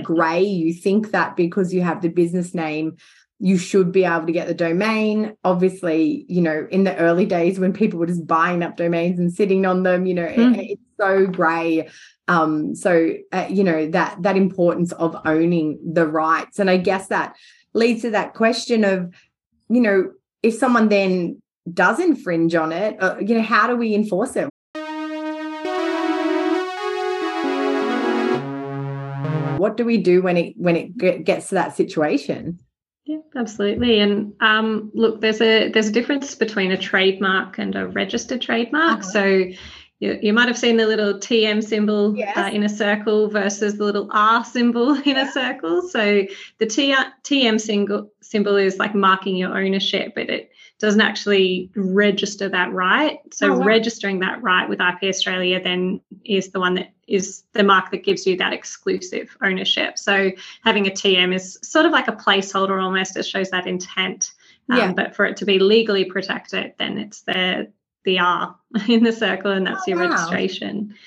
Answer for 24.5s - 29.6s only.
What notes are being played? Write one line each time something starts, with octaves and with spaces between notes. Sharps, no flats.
D#4
F#4
E4
F#4
F#4
G#4
F#4
E4
C#4
A#3
B3
C#3
D#3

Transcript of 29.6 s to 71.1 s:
What do we do when it when it gets to that situation? Yeah, absolutely. And um, look, there's a there's a difference between a trademark and a registered trademark. Uh-huh. So you, you might have seen the little TM symbol yes. uh, in a circle versus the little R symbol in yeah. a circle. So the T, TM symbol symbol is like marking your ownership, but it doesn't actually register that right. So oh, wow. registering that right with IP Australia then is the one that is the mark that gives you that exclusive ownership. So having a TM is sort of like a placeholder almost. It shows that intent. Um, yeah. But for it to be legally protected, then it's the the R in the circle, and that's oh, your wow. registration.